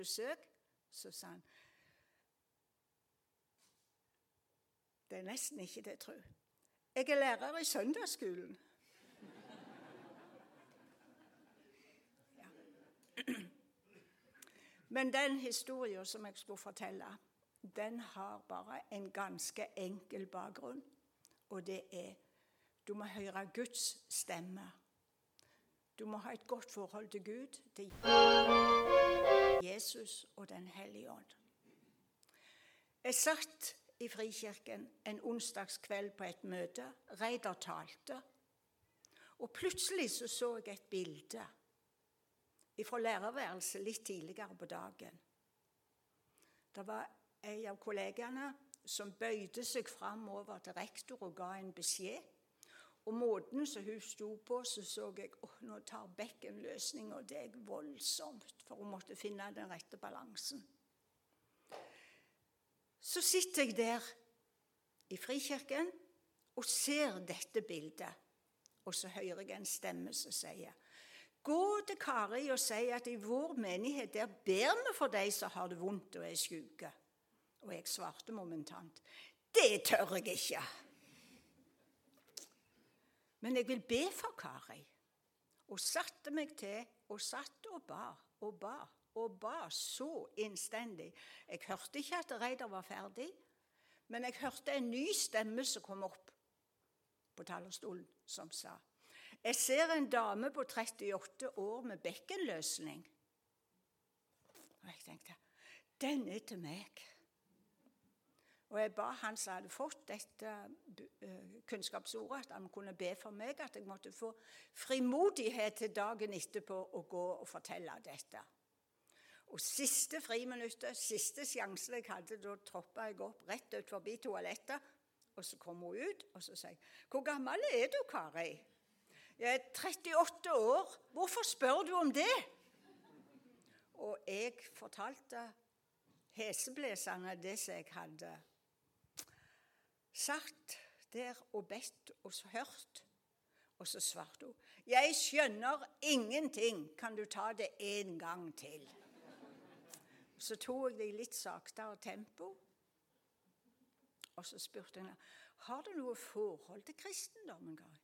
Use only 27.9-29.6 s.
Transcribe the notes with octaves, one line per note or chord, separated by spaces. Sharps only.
A#3 G#4 C#5 G#5 F6 G6
A#3 D5 C6 D6
F4 C#5
G4 C5 C#5 E5 F5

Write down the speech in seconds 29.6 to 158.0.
Jesus og Den hellige ånd. Jeg satt i Frikirken en onsdagskveld på et møte. Reidar talte. Og plutselig så, så jeg et bilde fra lærerværelset litt tidligere på dagen. Det var en av kollegaene som bøyde seg framover til rektor og ga en beskjed. Og måten som hun sto på, så så jeg at nå tar løsninga deg voldsomt, for hun måtte finne den rette balansen. Så sitter jeg der i Frikirken og ser dette bildet. Og så hører jeg en stemme som sier Gå til Kari og si at i vår menighet der ber vi for de som har det vondt og er syke. Og jeg svarte momentant det tør jeg ikke. Men jeg vil be for Kari. Og satte meg til og satt og ba og ba og ba så innstendig. Jeg hørte ikke at Reidar var ferdig, men jeg hørte en ny stemme som kom opp på talerstolen, som sa Jeg ser en dame på 38 år med bekkenløsning. Og jeg tenkte Den er til meg. Og jeg ba han som hadde fått dette eh, kunnskapsordet, at han kunne be for meg, at jeg måtte få frimodighet til dagen etterpå å gå og fortelle dette. Og siste friminuttet, siste sjansen jeg hadde, da troppa jeg opp rett ut forbi toalettet. Og så kom hun ut, og så sa jeg, 'Hvor gammel er du, Kari?' 'Jeg er 38 år. Hvorfor spør du om det?' Og jeg fortalte heseblesende det som jeg hadde satt der og bedt og hørt. Og så svarte hun, 'Jeg skjønner ingenting. Kan du ta det en gang til?' Så tok jeg det i litt saktere tempo. Og så spurte jeg har du noe forhold til kristendommen.